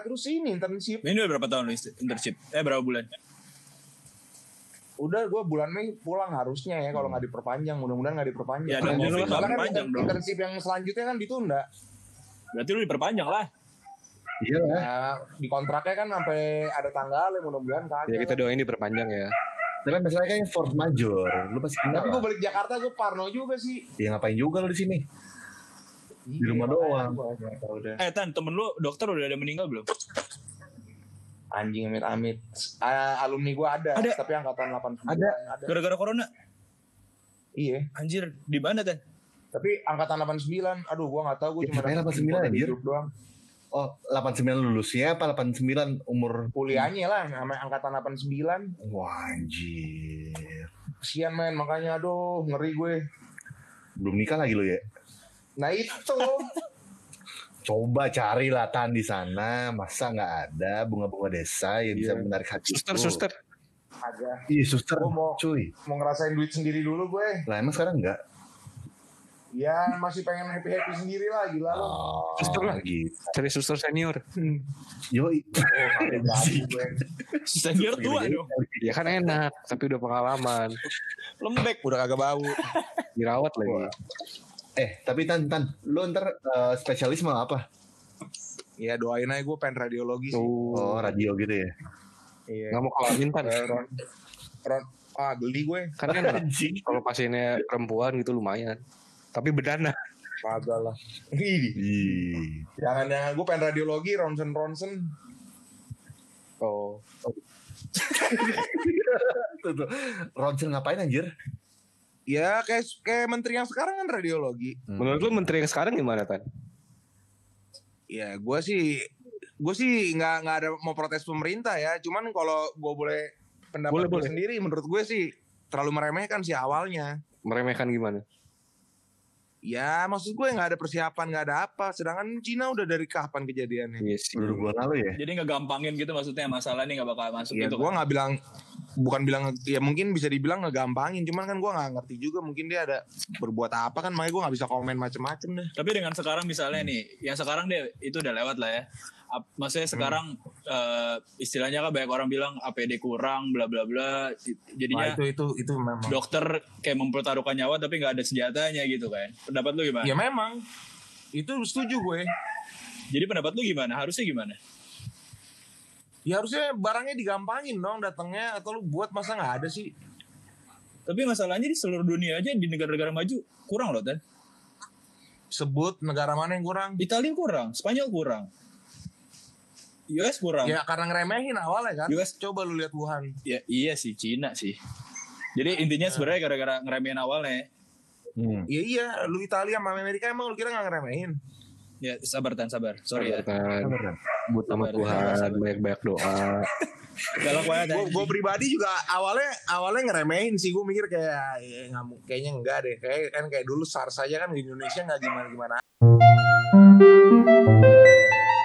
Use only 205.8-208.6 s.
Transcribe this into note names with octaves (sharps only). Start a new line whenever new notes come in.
A#2
F5
F6
G3
G4
A#3
E5
A2
C5
B6
A5
A#5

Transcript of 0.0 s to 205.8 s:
Terus ini internship. Ini udah berapa tahun internship? Eh berapa bulan? Udah gue bulan Mei pulang harusnya ya kalau nggak diperpanjang. Mudah-mudahan nggak diperpanjang. Ya, dan Soalnya lu kan diperpanjang dong. internship yang selanjutnya kan ditunda. Berarti lu diperpanjang lah. Iya lah. Ya, di kontraknya kan sampai ada tanggalnya mudah-mudahan kagak. Ya kita doain diperpanjang ya. Tapi masalahnya kan force major. Lu pasti. Tapi gue balik Jakarta gue parno juga sih. Ya ngapain juga lu di sini? Di rumah doang. Eh Tan, temen lu dokter udah ada meninggal belum? Anjing amit amit. Ah, alumni gue ada, Ada. tapi angkatan 89 Ada. ada. Gara-gara corona? Iya. Anjir, di mana Tan? Tapi angkatan 89, aduh gua nggak tahu gue Ya, cuma kirain dapet 89 info dari anjir. grup doang. Oh 89 lulusnya apa 89 umur? Kuliahnya lah sama angkatan 89. Wah anjir. Kesian men, makanya aduh ngeri gue. Belum nikah lagi lu ya? Nah itu Coba cari latan di sana, masa nggak ada bunga-bunga desa yang bisa Iya. menarik hati Suster suster. agak Iya suster, Gua mau- cuy. mau ngerasain duit sendiri dulu gue. Lah emang sekarang enggak? Ya masih pengen happy happy sendiri lah gila lo. Oh, Suster lah. gitu. Cari suster senior. Oh, sampai berani gue. Senior tua dong. Ya kan enak, tapi udah pengalaman. Lembek. Udah kagak bau. Dirawat lagi. Eh, tapi Tan, Tan, lu ntar eh, spesialis mau apa? Ya doain aja gue pengen radiologi sih. Tuh. Oh, radio gitu ya. Iya. Nggak mau kelamin pan. Eh, Ron, Ron, ah geli gue. Kan enak. Kalau pasiennya perempuan gitu lumayan. Tapi bedana. Kagak lah. Ih, Ih. jangan jangan gue pengen radiologi ronsen ronsen. Oh. Tuh, tuh. Ronsen ngapain anjir? Ya kayak kayak menteri yang sekarang kan radiologi. Menurut lu menteri yang sekarang gimana tan? Ya gue sih gue sih nggak nggak ada mau protes pemerintah ya. Cuman kalau gue boleh pendapat Boleh, gue boleh. sendiri, menurut gue sih terlalu meremehkan sih awalnya. Meremehkan gimana? Ya maksud gue nggak ada persiapan nggak ada apa. Sedangkan Cina udah dari kapan kejadiannya? Iya sih. Dua bulan lalu ya? Jadi nggak gampangin gitu maksudnya masalah ini nggak bakal masuk Ya gitu gue kan. nggak bilang bukan bilang ya mungkin bisa dibilang ngegampangin. Cuman kan gue nggak ngerti juga mungkin dia ada berbuat apa kan. Makanya gue nggak bisa komen macem-macem deh. Tapi dengan sekarang misalnya nih, yang sekarang deh itu udah lewat lah ya. Ap- Maksudnya sekarang eh, istilahnya kan banyak orang bilang APD kurang, bla bla bla. Jadinya Nah, itu itu itu memang. dokter kayak mempertaruhkan nyawa tapi nggak ada senjatanya gitu kan. Pendapat lu gimana? Ya memang. Itu setuju gue. Jadi pendapat lu gimana? Harusnya gimana? Ya harusnya barangnya digampangin dong datangnya atau lu buat masa nggak ada sih? Tapi masalahnya di seluruh dunia aja di negara-negara maju kurang loh kan. sebut negara mana yang kurang? Italia kurang, Spanyol kurang. US kurang. Ya karena ngeremehin awalnya kan. US Coba lu lihat Wuhan. Ya, iya sih, Cina sih. Jadi intinya sebenarnya gara-gara ngeremehin awalnya. Hmm. Iya iya, lu Italia sama Amerika emang lu kira nggak ngeremehin? Ya, sabar tan sabar. Sorry ya. Kan, Bener. buat nama Sabar, Tuhan, sabar, sabar. banyak-banyak doa. Galak banget Gue pribadi juga awalnya awalnya ngeremehin sih gue mikir kayak ya, nggak mu- kayaknya enggak deh kayak kan kayak dulu SARS aja kan di Indonesia nggak gimana gimana